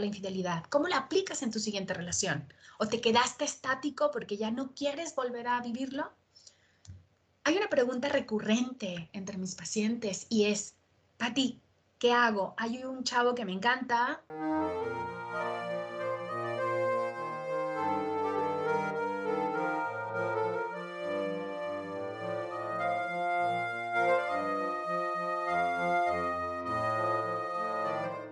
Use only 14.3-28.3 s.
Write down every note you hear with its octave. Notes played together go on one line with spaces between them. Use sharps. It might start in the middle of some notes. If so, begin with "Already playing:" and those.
Already playing: D#3
D#4
F2
A4
A#2 A#4
F3
D#5
A#2 D5
F3
A#2 C5
D5
A#2 D#5
D5
A#2 C5
A#2
D#3
D#3
G2 A4
G2
G4
D#3 A4
G2 A#4
G2 A#4
D#3 A4
F3 A#4
A2
F3 A#4
A4
F3
A#4
F3 D5
G2
F3
G2
A2
F3
A2 D#5
F3 F5
F3
A#2
A#2
F3 A#4
C5
D5
G2 D#5
F3
F3
F3
F2 F5
F3
F2 D#5
F2
A2 D#5
F3
F3
A2
D#3 D5
C5
D#3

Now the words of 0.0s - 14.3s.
la infidelidad? ¿Cómo lo aplicas en tu siguiente relación? ¿O te quedaste estático porque ya no quieres volver a vivirlo? Hay una pregunta recurrente entre mis pacientes y es, Pati, ¿qué hago? Hay un chavo que me encanta,